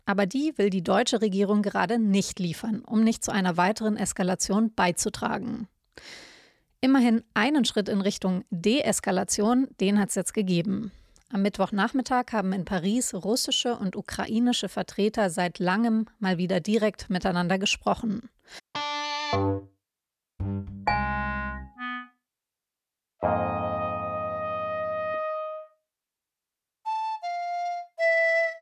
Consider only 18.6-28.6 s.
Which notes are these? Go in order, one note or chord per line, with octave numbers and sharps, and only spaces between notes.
D4
G2
G2
G2
C2 C3 G#3 G#5
B3
F2 G#2 A#3 D#5
A5
F5
E5